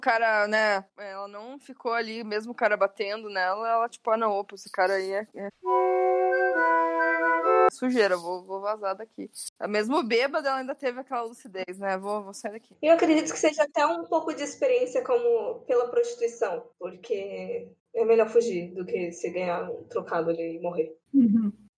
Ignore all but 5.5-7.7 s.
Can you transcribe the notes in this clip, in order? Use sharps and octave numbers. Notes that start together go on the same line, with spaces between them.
F#4 C5 B5
G6
E4 B4 F#6
G6
F#6
F#4 A4 C5 E6